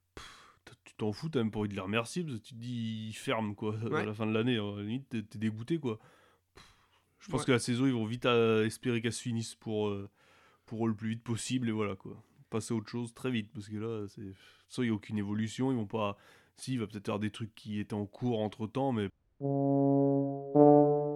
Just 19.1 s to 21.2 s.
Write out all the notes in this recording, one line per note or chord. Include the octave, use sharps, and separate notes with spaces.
C#3
D3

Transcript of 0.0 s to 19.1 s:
Pff, tu t'en fous, t'as même pas envie de les remercier, parce que tu te dis, ils ferment, quoi, Ouais. à la fin de l'année. La limite, t'es t'es dégoûté, quoi. Pff, Je pense Ouais. que la saison, ils vont vite à espérer qu'elle se finisse pour, euh, pour le plus vite possible, et voilà, quoi. Passer à autre chose très vite, parce que là, c'est. Soit il n'y a aucune évolution, ils vont pas. Si, il va peut-être y avoir des trucs qui étaient en cours entre temps, mais.